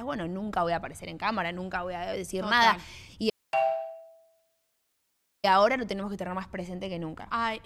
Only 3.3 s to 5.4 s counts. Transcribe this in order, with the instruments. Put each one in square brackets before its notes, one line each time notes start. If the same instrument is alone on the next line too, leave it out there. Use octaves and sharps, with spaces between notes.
[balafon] E5 G5